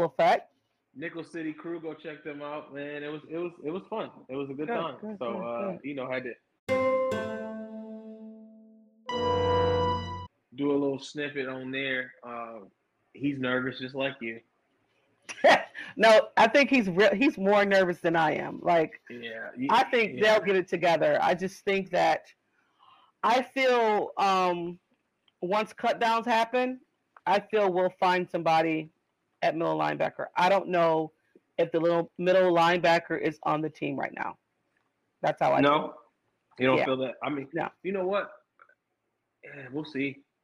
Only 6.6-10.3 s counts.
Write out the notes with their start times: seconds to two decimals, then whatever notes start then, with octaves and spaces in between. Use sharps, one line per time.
6.69 C4
7.11 A3
9.09 F#1 D2 F3 A#3 B4 B5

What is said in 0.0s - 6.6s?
effect. Nickel City Crew, go check them out, man. It was it was it was fun. It was a good, Good, time. good, so good, uh, you know, had to